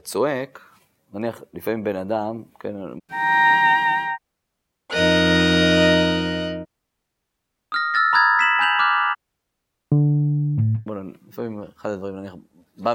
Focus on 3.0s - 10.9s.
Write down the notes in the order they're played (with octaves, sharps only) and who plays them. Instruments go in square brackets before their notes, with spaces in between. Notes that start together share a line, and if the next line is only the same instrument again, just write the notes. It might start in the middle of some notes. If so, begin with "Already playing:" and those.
[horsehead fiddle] G5 A#5
[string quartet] F2 D#4 A#4 D#5 F#6
[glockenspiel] D#6 F6 A#6
E6 F6 A6 A#6
A#5 B5 D#6 F#6 G#6 A6
B6 E7 F#7
G#5 B5 G6 F7 F#7
D6 F6 F#6
[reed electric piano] D3
A2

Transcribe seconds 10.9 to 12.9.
בוא. לפעמים אחד הדברים, נניח, בא